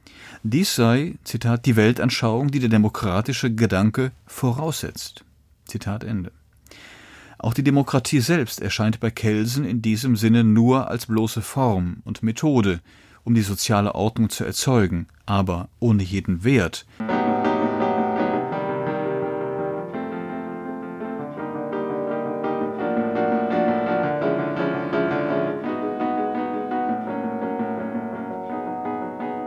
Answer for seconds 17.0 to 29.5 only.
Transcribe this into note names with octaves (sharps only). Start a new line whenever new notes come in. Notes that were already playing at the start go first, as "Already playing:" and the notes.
Already playing: A2
F#3 B3 D#4 G4
A2
F#3 B3 D#4 G4
A2
F#3 B3 D#4 G4
A2
F#3 B3 D#4 G4
C3
D#3 G3
C3
D#3 G3
C3
D#3 G3
C3
D#3 G3
F3
A3 C4
F3
A3 C4
F3
A3 C4
F3
A3 C4
D3
G3 A#3 D#4 G4
D3
G3 A#3 D#4 G4
D3
G3 A#3 D#4 G4
D3
G3 A#3 D#4 G4
A2
F3 A#3 D4 F#4
A2
F3 A#3 D4 F#4
A2
F3 A#3 D4 F#4
A2
F3 A#3 D4 F#4
D3
F3 G#3 C#4 E4
D3
F3 G#3 C#4 E4
D3
F3 G#3 C#4 E4
D3
F3 G#3 C#4 E4
G#3
B3 D#4 F#4
G#3
B3 D#4 F#4
G#3
B3 D#4 F#4
G#3
B3 D#4 F#4
A2
F#3 A#3 C#4
A2
F#3 A#3 C#4
A2
F#3 A#3 C#4
A2
F#3 A#3 C#4
F#3
B3 D#4 G#4
F#3
B3 D#4 G#4
F#3
B3 D#4 G#4